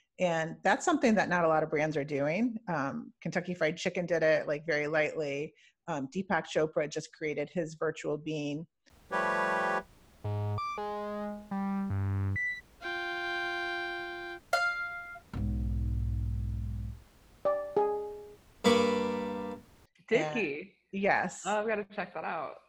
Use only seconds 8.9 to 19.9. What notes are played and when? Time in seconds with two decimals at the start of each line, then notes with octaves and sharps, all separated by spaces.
9.11 F3 G3 A3 G4 B4 C#5
10.24 G#2
10.58 D6
10.78 G#3
11.51 G3
11.90 G2
12.36 B6
12.81 F4 G5
14.53 F5
15.33 B1 G#2
17.45 D5
17.77 G#4
18.65 G2 A#3 B5 C#6 D6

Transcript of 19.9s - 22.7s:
Did he? Yes Oh, I've got to check that out.